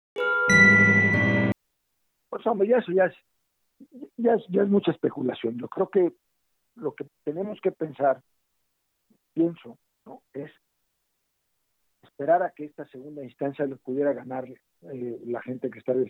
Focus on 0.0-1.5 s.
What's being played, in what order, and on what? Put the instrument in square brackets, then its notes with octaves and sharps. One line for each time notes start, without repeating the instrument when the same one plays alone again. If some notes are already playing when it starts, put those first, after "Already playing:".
[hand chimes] G#4 B4 F6
[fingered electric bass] G#2 E3 G3 [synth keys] B6
[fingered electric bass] G2 A#2 [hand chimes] C4 E4 D5